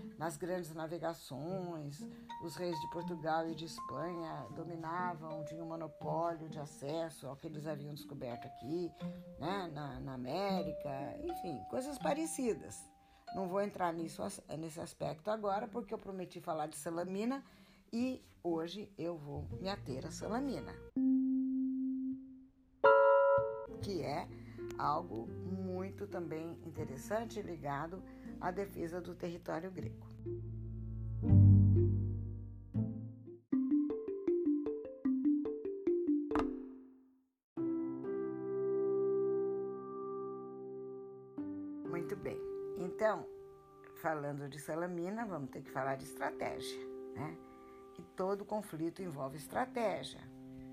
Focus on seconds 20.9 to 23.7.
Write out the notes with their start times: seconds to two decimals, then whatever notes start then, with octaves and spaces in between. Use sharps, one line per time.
20.97 C4
22.84 A4 C#5 A#5 B5 E6 F6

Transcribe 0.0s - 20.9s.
nas grandes navegações, os reis de Portugal e de Espanha dominavam, tinham monopólio de acesso ao que eles haviam descoberto aqui, né, na, na América, enfim, coisas parecidas. Não vou entrar nisso, nesse aspecto agora, porque eu prometi falar de Salamina e hoje eu vou me ater a Salamina,